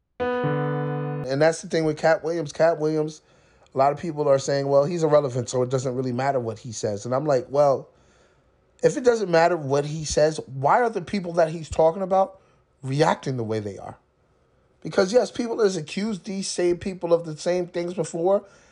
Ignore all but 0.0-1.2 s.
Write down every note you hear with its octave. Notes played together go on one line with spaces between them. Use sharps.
B3
D3